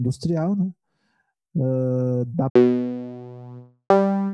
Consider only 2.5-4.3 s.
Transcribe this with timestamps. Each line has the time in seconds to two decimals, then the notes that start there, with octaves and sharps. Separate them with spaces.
2.55 B2
3.90 G3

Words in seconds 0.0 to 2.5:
industrial, né? Uh, da